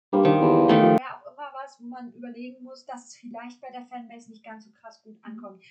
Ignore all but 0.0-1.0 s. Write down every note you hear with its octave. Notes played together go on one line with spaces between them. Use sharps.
G2 G3 A#3 C5
D#3 F3
E2
D#3 A3 D5 G5
F3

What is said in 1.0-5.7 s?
ja auch immer was, wo man überlegen muss, dass es vielleicht bei der Fanbase nicht ganz so krass gut ankommt.